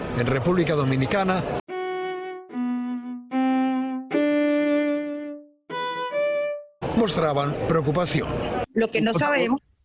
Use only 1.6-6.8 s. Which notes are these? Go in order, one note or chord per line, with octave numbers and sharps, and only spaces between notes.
F#4
B3
C4
D4
B4
D5